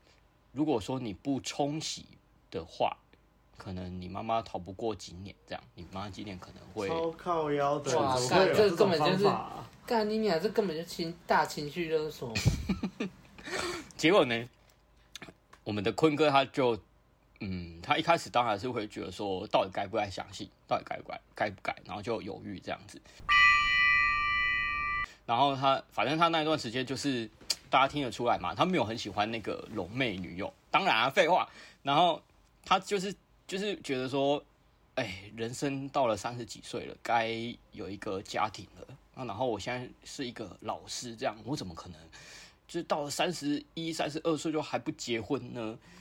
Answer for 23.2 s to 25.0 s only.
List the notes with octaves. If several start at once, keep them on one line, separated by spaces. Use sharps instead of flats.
D6 A#6 B6 D7 D#7 F#7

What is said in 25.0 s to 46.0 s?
然后他反正他那一段时间就是大家听得出来嘛，他没有很喜欢那个龙妹女友，当然啊，废话。然后他就是就是觉得说。哎，人生到了三十几岁了，该有一个家庭了啊。然后我现在是一个老师，这样我怎么可能就是到了三十一、三十二岁就还不结婚呢？